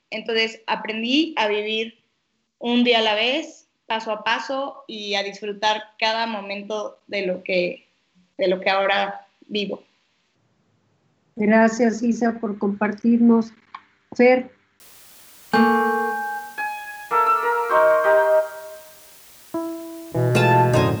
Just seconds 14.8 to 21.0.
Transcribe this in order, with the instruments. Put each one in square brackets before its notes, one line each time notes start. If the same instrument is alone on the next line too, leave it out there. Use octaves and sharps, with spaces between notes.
[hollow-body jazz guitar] A3 A#3 [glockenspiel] G#5 G6
[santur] G#5
A#3 A4 E5
E6
A#4
D#4 F#4 C5
D#4 G4
[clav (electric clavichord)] E4
[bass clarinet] B2 [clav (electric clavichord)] E3
[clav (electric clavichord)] E3 G#3 A3 [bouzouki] F4 A5
[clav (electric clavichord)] F#2 A2 D3 [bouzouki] D#4 C5 G#5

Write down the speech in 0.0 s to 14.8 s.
Entonces aprendí a vivir un día a la vez, paso a paso y a disfrutar cada momento de lo que, de lo que ahora vivo. Gracias, Isa, por compartirnos. Fer,